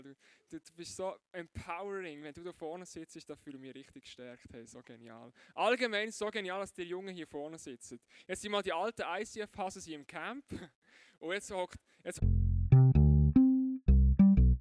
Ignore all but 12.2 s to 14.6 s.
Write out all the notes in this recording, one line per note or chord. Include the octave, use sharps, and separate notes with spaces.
F1
C3
D2
C4
C2
G3
B1